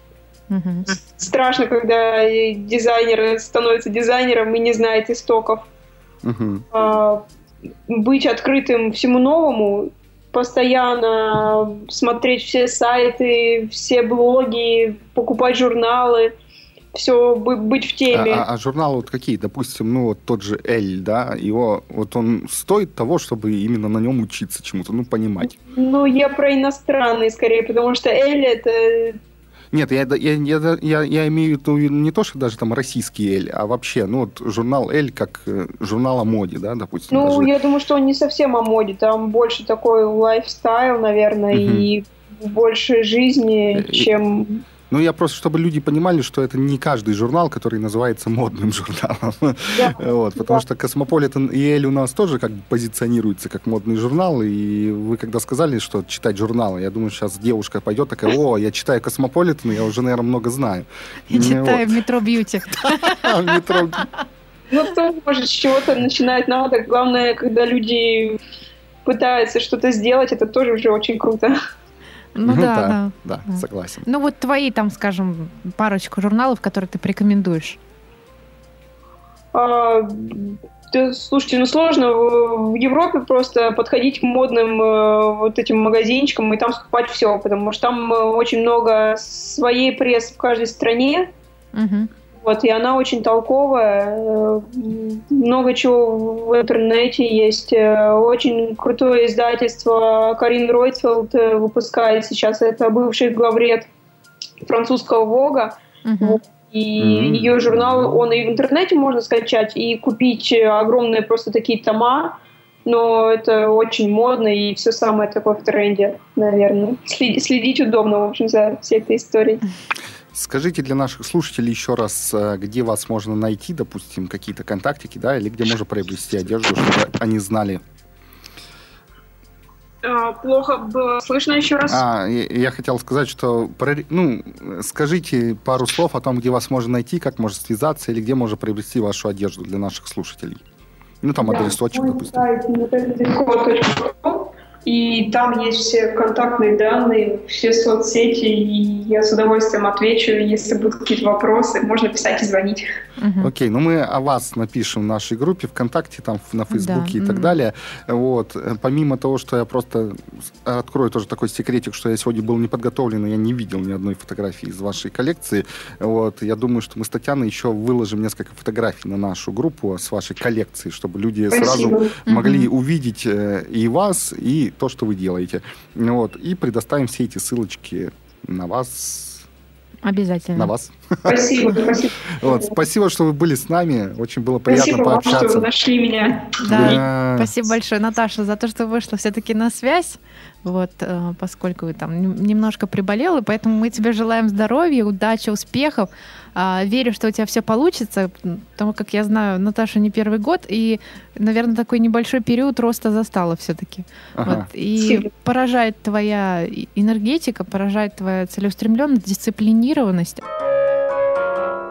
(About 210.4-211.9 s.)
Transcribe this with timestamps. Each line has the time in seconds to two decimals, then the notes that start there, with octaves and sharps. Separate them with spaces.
210.41 A4 C5 D#5
210.60 C#3
210.87 G#5
211.09 B4 C#5 G#5
211.35 F#2 F4 A#4 F5
211.56 G3 E5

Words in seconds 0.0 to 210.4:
Угу. Страшно, когда дизайнер становится дизайнером и не знает истоков. Угу. А, быть открытым всему новому, постоянно смотреть все сайты, все блоги, покупать журналы, все быть в теме. А, а, а журналы вот какие? Допустим, ну вот тот же Эль, да, его вот он стоит того, чтобы именно на нем учиться чему-то, ну понимать. Ну я про иностранные скорее, потому что Elle это нет, я, я, я, я, я имею в виду не то, что даже там российский Elle, а вообще, ну, вот журнал Elle как э, журнал о моде, да, допустим. Ну, даже... я думаю, что он не совсем о моде, там больше такой lifestyle, наверное, угу. и больше жизни, чем ну, я просто, чтобы люди понимали, что это не каждый журнал, который называется модным журналом. Да. вот, потому да. что Космополитен и Elle у нас тоже как бы позиционируется как модный журнал. И вы когда сказали, что читать журналы, я думаю, сейчас девушка пойдет такая, о, я читаю Космополитен, я уже, наверное, много знаю. Я читаю в метро Beauty. В метро Ну, кто может с чего-то начинать надо. Главное, когда люди пытаются что-то сделать, это тоже уже очень круто. Ну, ну да, да, да, да, согласен. Ну вот твои там, скажем, парочку журналов, которые ты порекомендуешь. А, да, слушайте, ну сложно в Европе просто подходить к модным э, вот этим магазинчикам и там скупать все, потому что там э, очень много своей прессы в каждой стране. Угу. Вот, и она очень толковая. Э, много чего в интернете есть. Э, очень крутое издательство Карин Ройтфелд э, выпускает сейчас. Это бывший главред французского Вога. Uh-huh. И mm-hmm. ее журнал, он и в интернете можно скачать, и купить огромные просто такие тома. Но это очень модно, и все самое такое в тренде, наверное. Следить, следить удобно, в общем, за всей этой историей. Скажите для наших слушателей еще раз, э, где вас можно найти, допустим, какие-то контактики, да, или где можно приобрести одежду, чтобы они знали. А, плохо было слышно еще раз. А, я, хотел сказать, что ну, скажите пару слов о том, где вас можно найти, как можно связаться, или где можно приобрести вашу одежду для наших слушателей. Ну, там да, адресочек, допустим. Сайт и там есть все контактные данные, все соцсети, и я с удовольствием отвечу, если будут какие-то вопросы, можно писать и звонить. Окей, okay, ну мы о вас напишем в нашей группе ВКонтакте, там на Фейсбуке да. и так далее. Вот. Помимо того, что я просто открою тоже такой секретик, что я сегодня был не подготовлен, я не видел ни одной фотографии из вашей коллекции. Вот. Я думаю, что мы с Татьяной еще выложим несколько фотографий на нашу группу с вашей коллекцией, чтобы люди Спасибо. сразу могли увидеть э, и вас, и то, что вы делаете. Вот. И предоставим все эти ссылочки на вас Обязательно. На вас. Спасибо, спасибо. Вот, спасибо, что вы были с нами. Очень было приятно спасибо пообщаться. Спасибо вам, что нашли меня. Да, да. Спасибо большое, Наташа, за то, что вышла все-таки на связь. Вот, э, поскольку там немножко приболела, поэтому мы тебе желаем здоровья, удачи, успехов. А, верю, что у тебя все получится, потому как я знаю Наташа не первый год, и, наверное, такой небольшой период роста застала все-таки. Ага. Вот, и поражает твоя энергетика, поражает твоя целеустремленность, дисциплинированность.